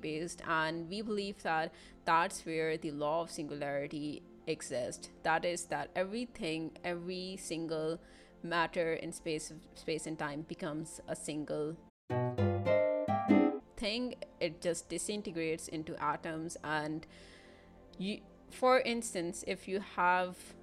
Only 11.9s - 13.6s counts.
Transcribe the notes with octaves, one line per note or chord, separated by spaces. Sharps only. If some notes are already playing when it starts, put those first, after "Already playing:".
B2 F#4 B4
G2 F4 B4 G#5
D4 A#4 C5 D#5 E5
A#3 E5 G5
B3 C4 D4 E4 G#4 C5